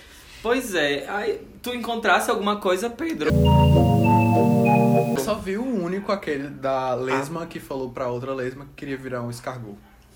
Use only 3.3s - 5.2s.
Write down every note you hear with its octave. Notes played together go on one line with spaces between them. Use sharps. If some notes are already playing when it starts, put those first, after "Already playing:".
Already playing: E2 C#3 E3 G3
A#5
A2 F#3 A#3
A5
C3 D#3 G3 A#3
G#5